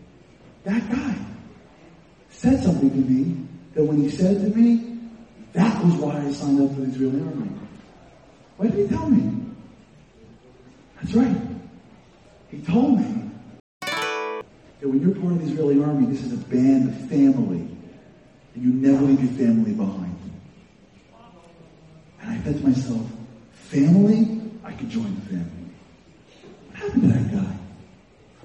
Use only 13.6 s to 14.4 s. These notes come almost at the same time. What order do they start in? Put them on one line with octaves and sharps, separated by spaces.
F#4 D5 E4 A3 B4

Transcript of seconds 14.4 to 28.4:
that when you're part of the Israeli army, this is a band, of family, and you never leave your family behind. And I said to myself, family? I could join the family. What happened to that guy?